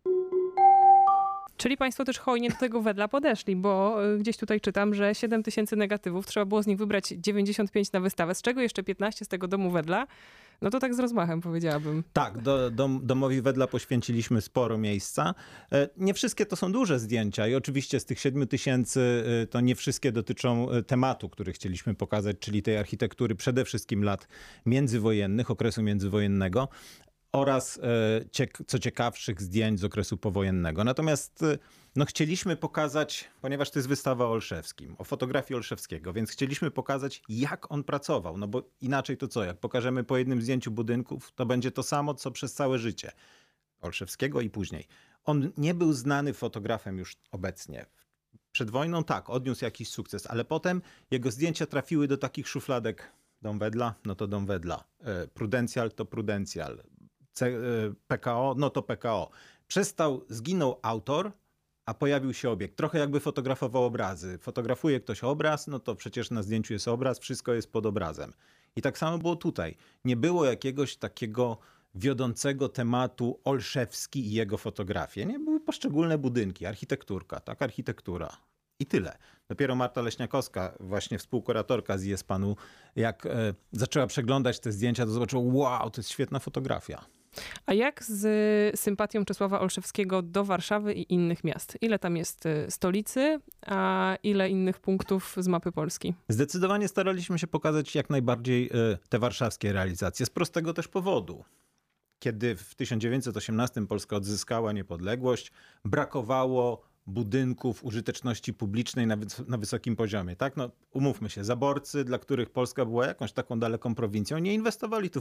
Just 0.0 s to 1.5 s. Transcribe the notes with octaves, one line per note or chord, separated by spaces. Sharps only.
F#4
F#4
G5
G5
D6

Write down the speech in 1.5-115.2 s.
Czyli Państwo też hojnie do tego wedla podeszli, bo y, gdzieś tutaj czytam, że 7 tysięcy negatywów, trzeba było z nich wybrać 95 na wystawę, z czego jeszcze 15 z tego domu wedla. No to tak z rozmachem powiedziałabym. Tak, do, dom, domowi wedla poświęciliśmy sporo miejsca. E, nie wszystkie to są duże zdjęcia i oczywiście z tych 7 tysięcy e, to nie wszystkie dotyczą e, tematu, który chcieliśmy pokazać, czyli tej architektury przede wszystkim lat międzywojennych, okresu międzywojennego, oraz e, co ciekawszych zdjęć z okresu powojennego. Natomiast e, no, chcieliśmy pokazać, ponieważ to jest wystawa o Olszewskim, o fotografii Olszewskiego, więc chcieliśmy pokazać, jak on pracował. No bo inaczej to co? Jak pokażemy po jednym zdjęciu budynków, to będzie to samo, co przez całe życie Olszewskiego i później. On nie był znany fotografem już obecnie. Przed wojną tak, odniósł jakiś sukces, ale potem jego zdjęcia trafiły do takich szufladek Dom Wedla, no to Dom Wedla. E, Prudencjal to Prudencjal. E, PKO, no to PKO. Przestał, zginął autor, a pojawił się obiekt. Trochę jakby fotografował obrazy. Fotografuje ktoś obraz, no to przecież na zdjęciu jest obraz, wszystko jest pod obrazem. I tak samo było tutaj. Nie było jakiegoś takiego wiodącego tematu Olszewski i jego fotografie. Nie były poszczególne budynki, architekturka, tak, architektura. I tyle. Dopiero Marta Leśniakowska, właśnie współkuratorka z IESPAN-u, jak e, zaczęła przeglądać te zdjęcia, to zobaczyła, wow, to jest świetna fotografia. A jak z sympatią Czesława Olszewskiego do Warszawy i innych miast? Ile tam jest y, stolicy, a ile innych punktów z mapy Polski? Zdecydowanie staraliśmy się pokazać jak najbardziej y, te warszawskie realizacje, z prostego też powodu. Kiedy w 1918 Polska odzyskała niepodległość, brakowało budynków użyteczności publicznej na, na, wysokim poziomie. Tak? No, umówmy się, zaborcy, dla których Polska była jakąś taką daleką prowincją, nie inwestowali tu